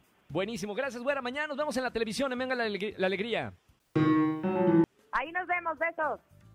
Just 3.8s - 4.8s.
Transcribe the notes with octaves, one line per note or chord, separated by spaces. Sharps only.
D#3
F#3
F3
E3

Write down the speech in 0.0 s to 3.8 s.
Buenísimo. Gracias, buena. Mañana nos vemos en la televisión. en Venga la, alegr- la alegría.